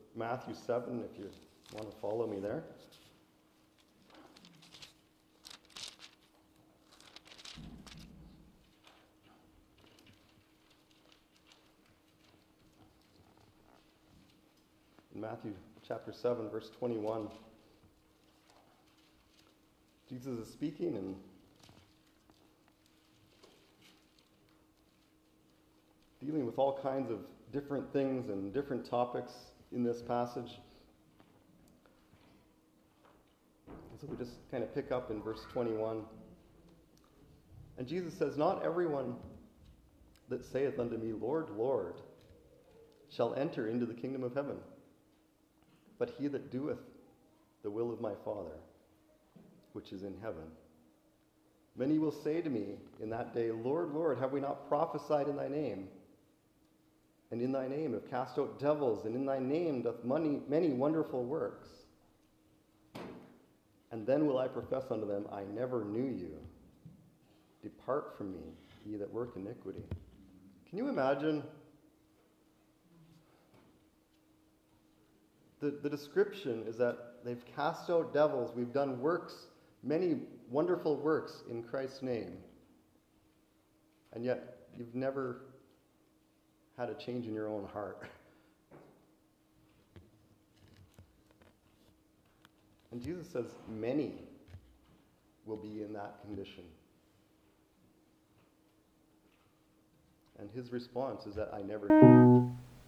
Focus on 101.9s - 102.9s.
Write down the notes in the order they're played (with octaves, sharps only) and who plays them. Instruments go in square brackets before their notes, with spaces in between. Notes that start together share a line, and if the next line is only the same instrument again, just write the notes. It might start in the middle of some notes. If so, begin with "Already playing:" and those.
Already playing: [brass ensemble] D#4
[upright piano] B2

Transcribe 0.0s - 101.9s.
Matthew 7 if you want to follow me there. Matthew chapter 7, verse 21. Jesus is speaking and dealing with all kinds of different things and different topics in this passage. so we just kind of pick up in verse 21. And Jesus says, Not everyone that saith unto me, Lord, Lord, shall enter into the kingdom of heaven but he that doeth the will of my Father, which is in heaven. Many will say to me in that day, Lord, Lord, have we not prophesied in thy name? And in thy name have cast out devils, and in thy name doth many, many wonderful works. And then will I profess unto them, I never knew you. Depart from me, ye that work iniquity. Can you imagine the, the description is that they've cast out devils. We've done works, many wonderful works in Christ's name. And yet, you've never had a change in your own heart. And Jesus says, many will be in that condition. And his response is that I never